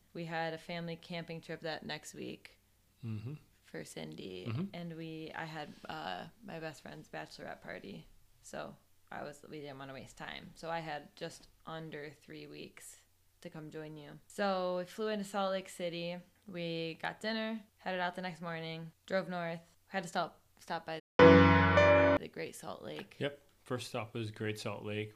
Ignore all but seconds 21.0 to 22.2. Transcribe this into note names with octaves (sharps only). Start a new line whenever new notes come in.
F#2 E3 B4
D5